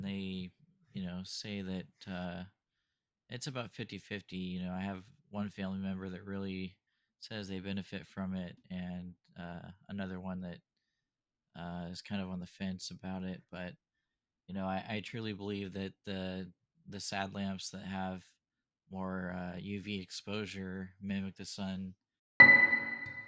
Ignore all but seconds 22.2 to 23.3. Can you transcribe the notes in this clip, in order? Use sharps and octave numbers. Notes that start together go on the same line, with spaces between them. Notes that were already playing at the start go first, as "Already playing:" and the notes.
B6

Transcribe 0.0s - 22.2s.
they, you know, say that uh, it's about 50 50. You know, I have one family member that really says they benefit from it, and uh, another one that uh, is kind of on the fence about it. But you know, I, I truly believe that the the sad lamps that have more uh, UV exposure mimic the sun